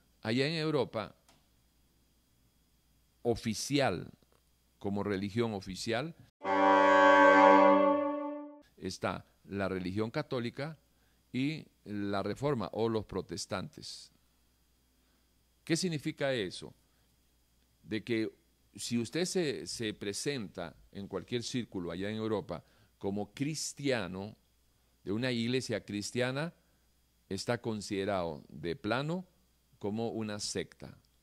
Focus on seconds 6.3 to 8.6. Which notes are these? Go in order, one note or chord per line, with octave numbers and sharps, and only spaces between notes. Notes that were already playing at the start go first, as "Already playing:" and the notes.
G2 D4 C#5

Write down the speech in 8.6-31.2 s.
está la religión católica y la reforma o los protestantes. ¿Qué significa eso? De que si usted se, presenta en cualquier círculo allá en Europa como cristiano de una iglesia cristiana, está considerado de plano como una secta.